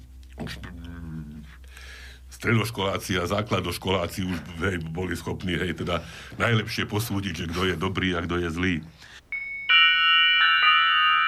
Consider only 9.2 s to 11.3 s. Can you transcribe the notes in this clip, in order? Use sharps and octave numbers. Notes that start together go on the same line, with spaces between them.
C#7
E6 F#6 A#6 D7 F7 F#7
E6 F#6 G6 A6 D7
D#6 A6 B6 D7 F7